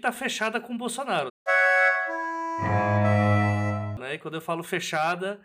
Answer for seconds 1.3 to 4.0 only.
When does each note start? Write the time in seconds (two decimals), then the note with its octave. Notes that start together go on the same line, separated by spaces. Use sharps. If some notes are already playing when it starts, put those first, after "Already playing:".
1.47 C#5 E5 F#5
2.08 E4
2.61 G#2
3.04 E5